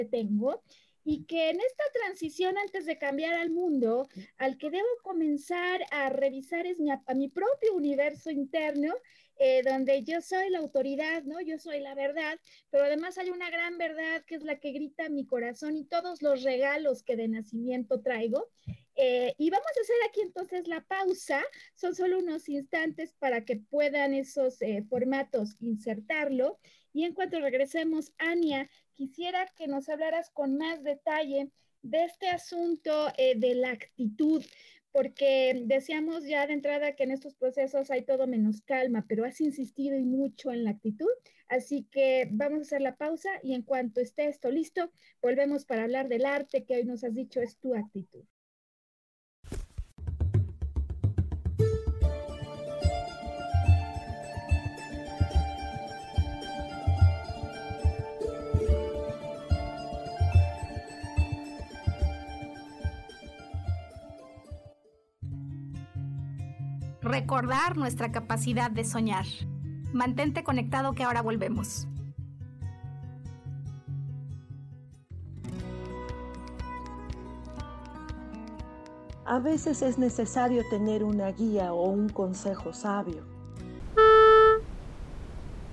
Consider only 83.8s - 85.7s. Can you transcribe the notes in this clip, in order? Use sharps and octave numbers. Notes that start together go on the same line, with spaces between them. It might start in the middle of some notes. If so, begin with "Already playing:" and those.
A4